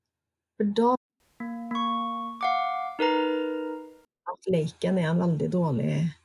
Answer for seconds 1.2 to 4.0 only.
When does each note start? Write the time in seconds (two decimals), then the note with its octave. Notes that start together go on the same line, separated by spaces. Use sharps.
1.40 A#3
1.71 A#3 C#6
2.41 F5 F#5 D6
2.99 D#4 A#4 B4 A#5